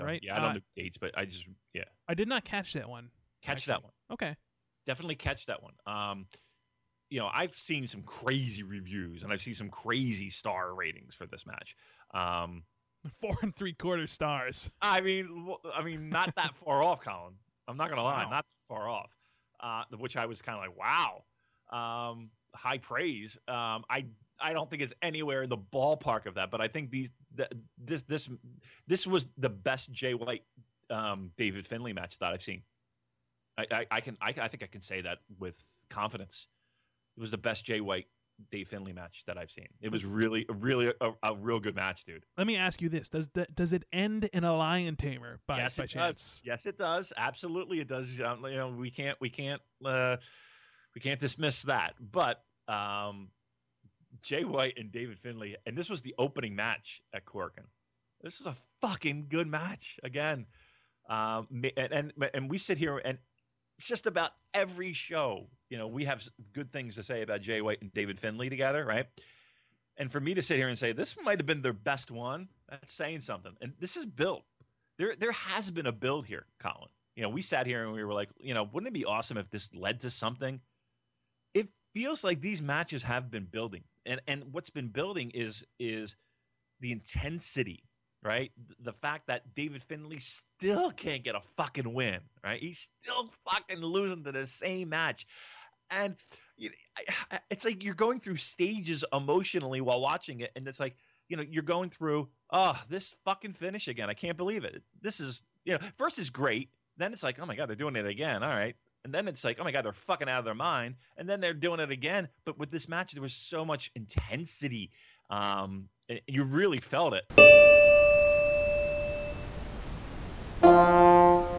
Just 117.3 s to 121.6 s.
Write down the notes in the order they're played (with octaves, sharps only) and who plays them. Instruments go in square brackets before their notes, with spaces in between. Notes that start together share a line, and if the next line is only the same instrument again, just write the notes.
[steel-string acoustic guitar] D5 [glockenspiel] E7
[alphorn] F3 [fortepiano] F4 F5